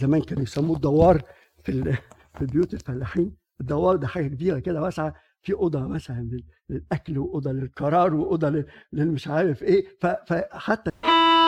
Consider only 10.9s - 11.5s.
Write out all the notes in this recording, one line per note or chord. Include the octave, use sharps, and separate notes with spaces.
E4